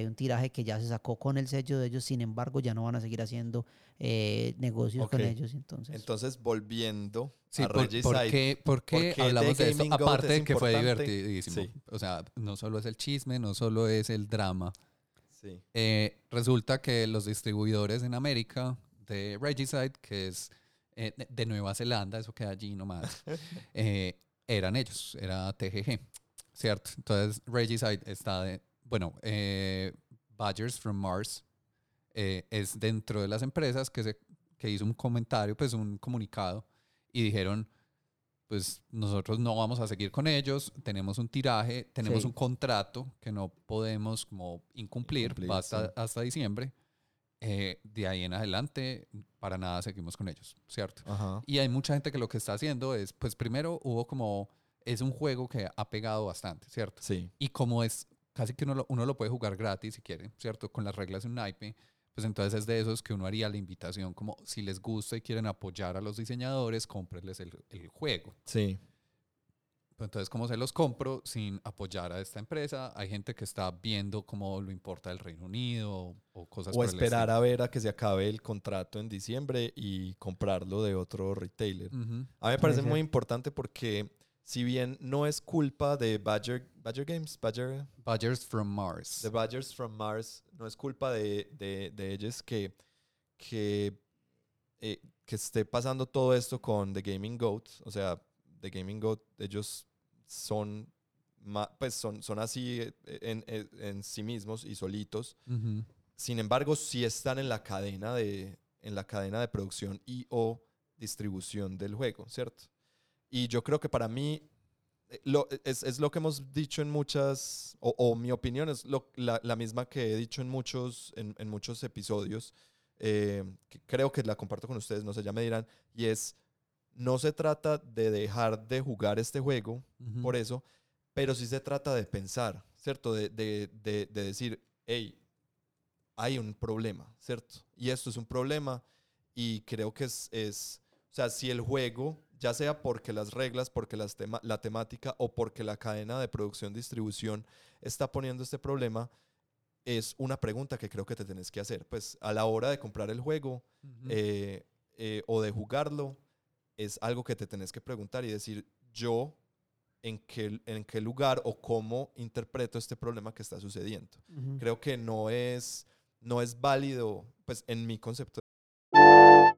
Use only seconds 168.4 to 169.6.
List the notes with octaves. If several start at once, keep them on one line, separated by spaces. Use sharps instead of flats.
G2 D3 F4 A5